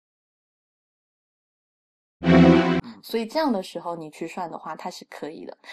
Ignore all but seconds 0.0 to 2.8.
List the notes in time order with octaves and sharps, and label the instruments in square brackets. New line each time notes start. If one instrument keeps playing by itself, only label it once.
[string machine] E2 F3 C4 E4 F#4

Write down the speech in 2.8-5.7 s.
嗯，所以这样的时候你去涮的话，它是可以的。